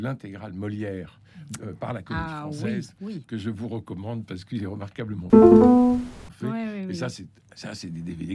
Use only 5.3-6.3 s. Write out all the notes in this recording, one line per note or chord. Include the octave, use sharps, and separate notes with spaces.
A3
F4
A3
B3